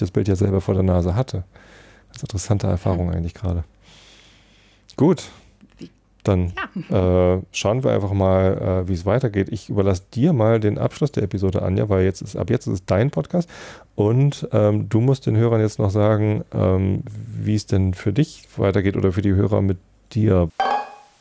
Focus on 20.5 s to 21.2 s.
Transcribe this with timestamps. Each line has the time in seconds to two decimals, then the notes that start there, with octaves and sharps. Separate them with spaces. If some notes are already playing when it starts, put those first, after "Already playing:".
20.60 G5
20.65 C#5
20.71 G#5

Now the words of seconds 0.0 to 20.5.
das Bild ja selber vor der Nase hatte. Ganz interessante Erfahrung eigentlich gerade. Gut, dann äh, schauen wir einfach mal, äh, wie es weitergeht. Ich überlasse dir mal den Abschluss der Episode, Anja, weil jetzt ist, ab jetzt ist es dein Podcast und ähm, du musst den Hörern jetzt noch sagen, ähm, wie es denn für dich weitergeht oder für die Hörer mit dir,